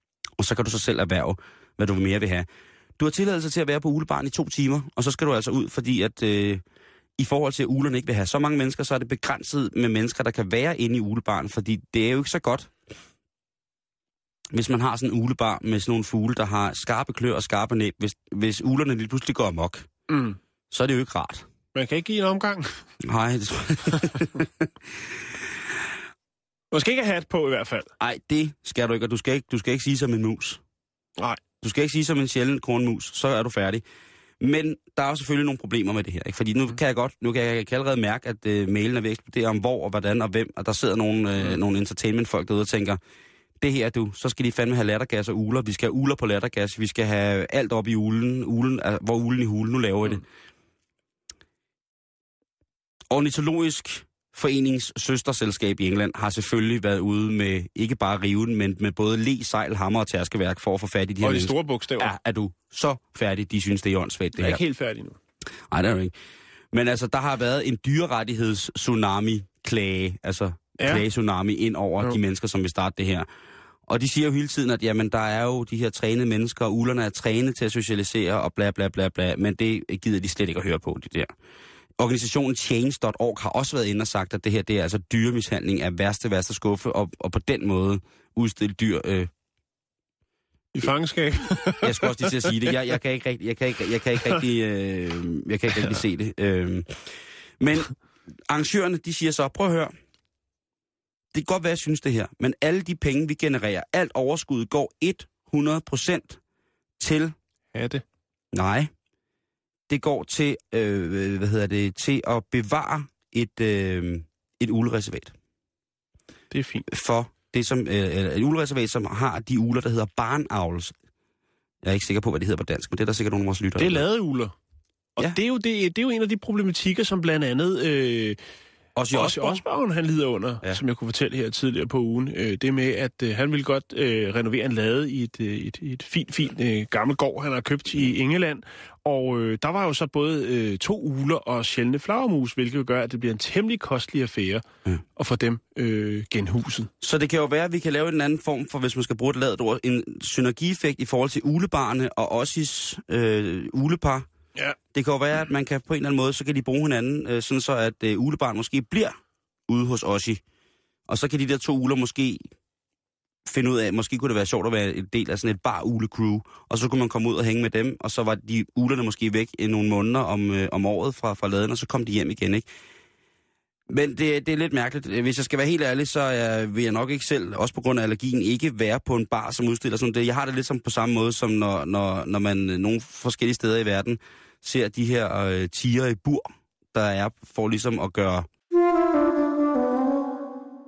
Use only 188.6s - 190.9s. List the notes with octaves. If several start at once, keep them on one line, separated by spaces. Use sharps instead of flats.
F4
E4
D4
D4
D4
B3
C4
C#4